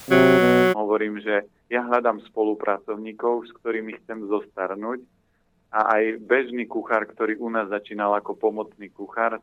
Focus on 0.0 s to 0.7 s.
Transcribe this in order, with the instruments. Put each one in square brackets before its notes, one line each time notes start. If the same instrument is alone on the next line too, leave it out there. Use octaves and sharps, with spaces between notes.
[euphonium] C3 [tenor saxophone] F#3
[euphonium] B2